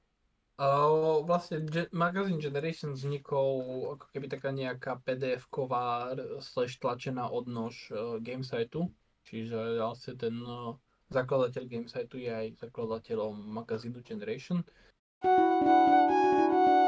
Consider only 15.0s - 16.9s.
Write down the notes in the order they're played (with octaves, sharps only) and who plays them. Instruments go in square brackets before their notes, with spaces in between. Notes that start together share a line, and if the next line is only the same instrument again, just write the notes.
[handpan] F#4 [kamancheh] F#5
[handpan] E4
D4
[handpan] E4 [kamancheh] F#5
[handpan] D4
[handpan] F#4 [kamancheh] G#5
[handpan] F#4
D4
E4
[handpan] F#4 [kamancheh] F#5
[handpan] D4